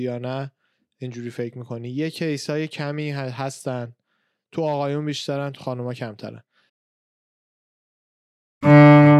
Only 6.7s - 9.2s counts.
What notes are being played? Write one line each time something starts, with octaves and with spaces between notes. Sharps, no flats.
D3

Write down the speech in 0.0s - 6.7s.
یا نه اینجوری فکر می‌کنی. یه case های کمی هستن. تو آقایون بیشترن تو خانوما کمترن.